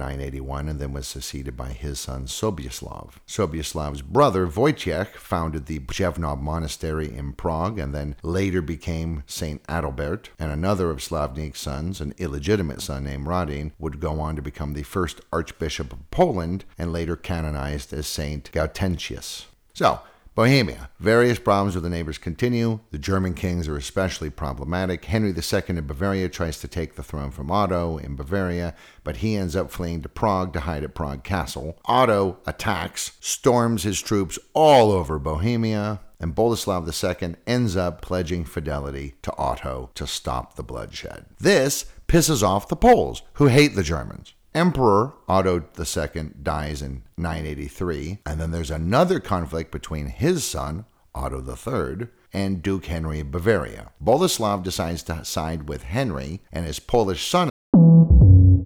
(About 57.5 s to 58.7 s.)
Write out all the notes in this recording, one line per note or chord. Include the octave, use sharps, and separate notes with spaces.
E3
B1
F#2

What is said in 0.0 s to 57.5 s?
981 and then was succeeded by his son Sobieslav. Sobieslav's brother Wojciech founded the Brzevnov Monastery in Prague and then later became Saint Adalbert, and another of Slavnik's sons, an illegitimate son named Radim, would go on to become the first Archbishop of Poland and later canonized as Saint Gaudentius. So, Bohemia. Various problems with the neighbors continue. The German kings are especially problematic. Henry II of Bavaria tries to take the throne from Otto in Bavaria, but he ends up fleeing to Prague to hide at Prague Castle. Otto attacks, storms his troops all over Bohemia, and Boleslav II ends up pledging fidelity to Otto to stop the bloodshed. This pisses off the Poles, who hate the Germans. Emperor Otto II dies in 983, and then there's another conflict between his son, Otto III, and Duke Henry of Bavaria. Boleslav decides to side with Henry, and his Polish son